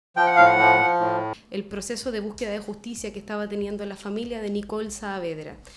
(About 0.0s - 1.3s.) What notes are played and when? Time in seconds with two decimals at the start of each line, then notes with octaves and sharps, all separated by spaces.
0.16 F3 G5
0.27 F#5
0.36 A2 F5
0.46 F#5
0.58 F3
0.79 F3
0.99 A2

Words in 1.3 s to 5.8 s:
el proceso de búsqueda de justicia que estaba teniendo la familia de Nicole Saavedra.